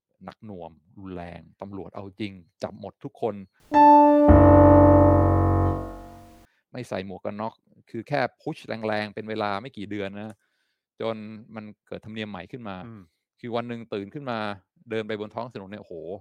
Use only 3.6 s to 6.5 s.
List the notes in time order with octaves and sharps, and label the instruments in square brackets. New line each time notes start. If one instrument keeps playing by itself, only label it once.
[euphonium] D4 [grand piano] A5
[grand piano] F#1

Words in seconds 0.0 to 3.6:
หนักหน่วงรุนแรงตำรวจเอาจริง จับหมดทุกคน